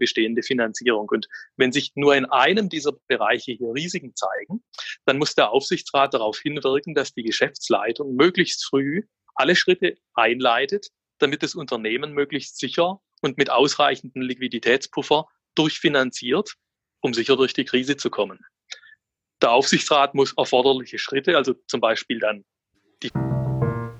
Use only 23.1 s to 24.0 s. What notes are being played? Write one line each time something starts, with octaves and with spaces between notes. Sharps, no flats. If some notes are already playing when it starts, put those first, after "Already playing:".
C2
C2
C2
A#2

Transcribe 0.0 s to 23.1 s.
bestehende Finanzierung. Und wenn sich nur in einem dieser Bereiche hier Risiken zeigen, dann muss der Aufsichtsrat darauf hinwirken, dass die Geschäftsleitung möglichst früh alle Schritte einleitet, damit das Unternehmen möglichst sicher und mit ausreichendem Liquiditätspuffer durchfinanziert, um sicher durch die Krise zu kommen. Der Aufsichtsrat muss erforderliche Schritte, also zum Beispiel dann die